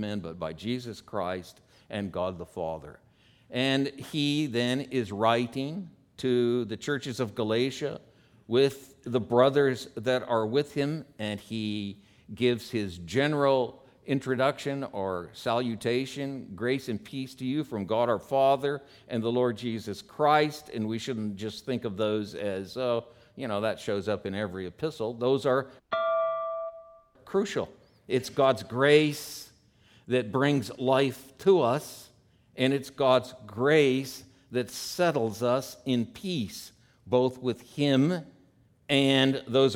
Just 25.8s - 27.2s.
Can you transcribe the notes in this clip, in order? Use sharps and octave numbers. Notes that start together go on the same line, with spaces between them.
E5 D6 F6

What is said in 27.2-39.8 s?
crucial. It's God's grace that brings life to us, and it's God's grace that settles us in peace, both with Him and those